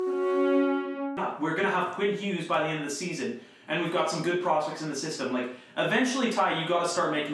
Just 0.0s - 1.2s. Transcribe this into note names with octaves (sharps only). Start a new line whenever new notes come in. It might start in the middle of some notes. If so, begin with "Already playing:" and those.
Already playing: F#4
C#4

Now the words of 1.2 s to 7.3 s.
up. We're gonna have Quinn Hughes by the end of the season, and we've got some good prospects in the system. Like eventually, Ty, you got to start making